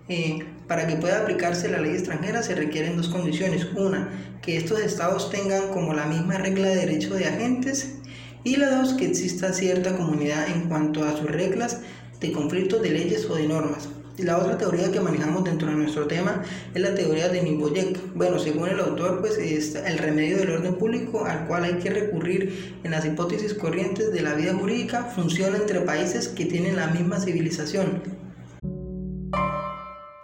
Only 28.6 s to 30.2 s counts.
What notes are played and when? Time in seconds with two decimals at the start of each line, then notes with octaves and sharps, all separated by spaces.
28.62 B1 D3 F#3
29.33 D5 C6 E6